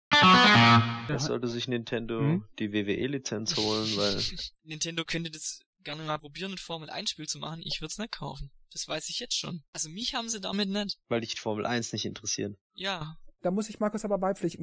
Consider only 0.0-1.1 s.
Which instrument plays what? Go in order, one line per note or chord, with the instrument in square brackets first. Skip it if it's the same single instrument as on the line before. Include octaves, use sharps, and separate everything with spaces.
[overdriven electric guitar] D4
F#3
B3
G#3
A#2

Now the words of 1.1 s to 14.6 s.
Vielleicht sollte sich Nintendo hm? die WWE-Lizenz holen, weil... Nintendo könnte das gerne mal probieren, ein Formel 1 Spiel zu machen. Ich würde es nicht kaufen. Das weiß ich jetzt schon. Also mich haben sie damit nicht. Weil dich die Formel 1 nicht interessieren. Ja, Da muss ich Markus aber beipflichten.